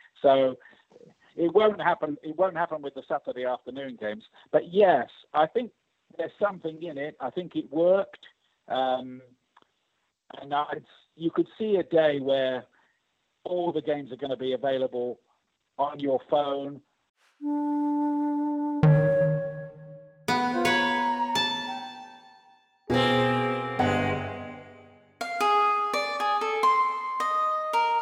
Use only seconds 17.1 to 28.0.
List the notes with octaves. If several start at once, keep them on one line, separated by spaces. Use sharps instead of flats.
D4
D#3 C#5
B3 F#5
F4 B4 C5
B4 C#5 A#5
A5
G5
B2 A#3 C4 G#4
G1 G2 G#3 F#5
F5
G#4
D5
G#4
A4
C6
D#5
A#4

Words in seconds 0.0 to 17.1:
So it won't happen. It won't happen with the Saturday afternoon games. But yes, I think there's something in it. I think it worked, um, and I, you could see a day where all the games are going to be available on your phone